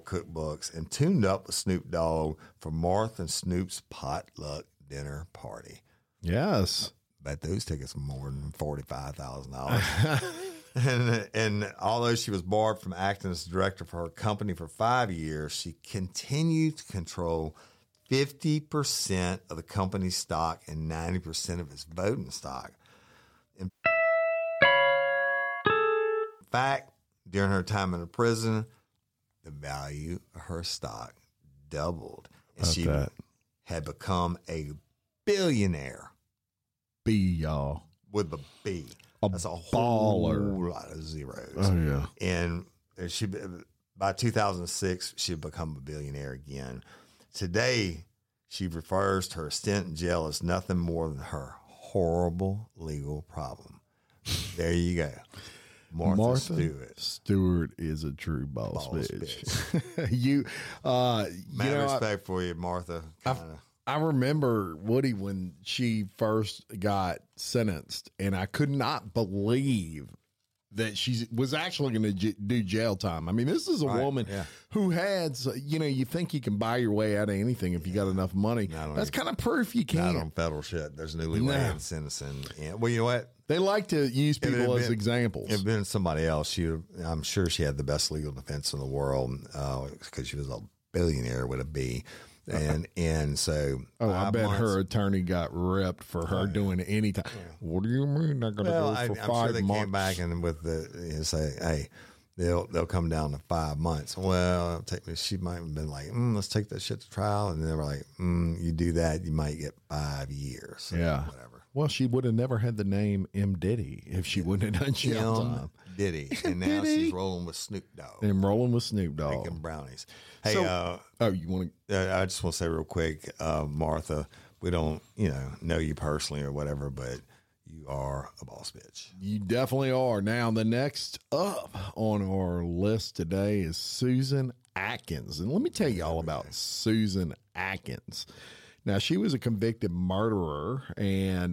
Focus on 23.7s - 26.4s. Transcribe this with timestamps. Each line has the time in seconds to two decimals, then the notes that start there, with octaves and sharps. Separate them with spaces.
23.86 E5
24.62 C#5 F5 B5
25.66 G#4 A4